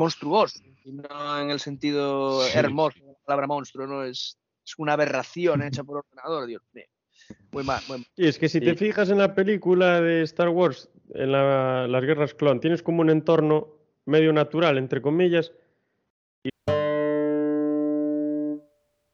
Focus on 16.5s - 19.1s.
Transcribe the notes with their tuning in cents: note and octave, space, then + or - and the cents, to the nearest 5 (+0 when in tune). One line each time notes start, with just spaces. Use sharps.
D3 +25